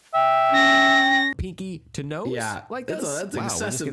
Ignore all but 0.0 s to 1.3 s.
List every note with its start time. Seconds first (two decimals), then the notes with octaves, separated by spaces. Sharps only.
0.14 E5 G5
0.50 C#4 A#6